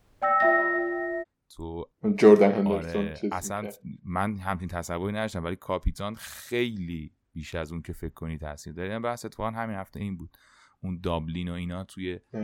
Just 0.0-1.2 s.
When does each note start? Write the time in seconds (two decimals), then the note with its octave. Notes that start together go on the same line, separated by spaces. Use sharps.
0.22 D5 G5 E6 A#6
0.40 F4 E5 A#6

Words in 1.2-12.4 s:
تو جردن آره اصلا من همچین تصوری نداشتم ولی کاپیتان خیلی بیش از اون که فکر کنی تاثیر داره. این یعنی بحث اتفاقا همین هفته این بود. اون دابلین و اینا توی آره.